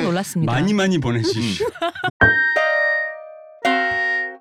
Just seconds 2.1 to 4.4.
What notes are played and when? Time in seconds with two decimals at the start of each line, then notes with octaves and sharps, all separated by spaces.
2.21 A#5 G6
2.56 D5 D#5 F5
3.65 C4 F#4 A#4 F5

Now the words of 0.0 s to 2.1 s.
놀랐습니다. 많이 많이 보내주십시오.